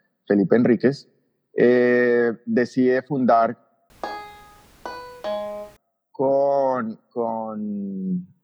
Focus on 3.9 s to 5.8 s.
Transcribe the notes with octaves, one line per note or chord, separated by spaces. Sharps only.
G#4
B4
G#3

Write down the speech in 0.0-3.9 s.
Felipe Enríquez, eh, decide fundar